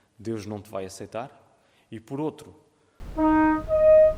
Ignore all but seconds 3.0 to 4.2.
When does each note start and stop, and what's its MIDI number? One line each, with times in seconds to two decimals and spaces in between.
3.18 3.55 63
3.70 4.08 75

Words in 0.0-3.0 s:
Deus não te vai aceitar, e por outro,